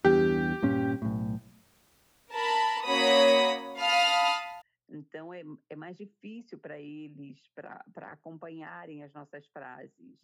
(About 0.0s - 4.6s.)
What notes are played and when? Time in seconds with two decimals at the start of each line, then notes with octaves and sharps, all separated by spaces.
0.05 E2 G2 G4
0.62 G2 A#2 C#4
1.02 B1 A2
2.32 A#4 A5 B5
2.85 A#3 C#4 F#4 C#5 B5 D#6
3.78 F5 A5 B5 D#6 F6